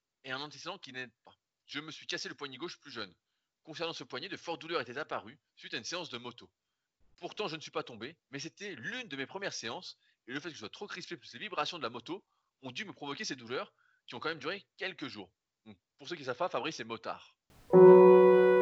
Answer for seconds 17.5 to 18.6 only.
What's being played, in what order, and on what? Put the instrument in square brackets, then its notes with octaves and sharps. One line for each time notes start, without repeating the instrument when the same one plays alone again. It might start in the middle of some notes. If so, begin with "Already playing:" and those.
[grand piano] F#3 [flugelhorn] B4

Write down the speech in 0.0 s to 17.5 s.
et un antécédent qui n'aide pas. Je me suis cassé le poignet gauche plus jeune. Concernant ce poignet, de fortes douleurs étaient apparues suite à une séance de moto. Pourtant, je ne suis pas tombé, mais c'était l'une de mes premières séances, et le fait que je sois trop crispé plus les vibrations de la moto ont dû me provoquer ces douleurs qui ont quand même duré quelques jours. pour ceux qui savent pas, Fabrice est motard.